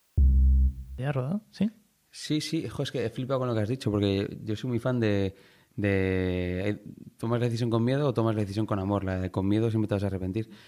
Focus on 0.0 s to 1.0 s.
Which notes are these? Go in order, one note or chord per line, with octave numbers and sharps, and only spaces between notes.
C2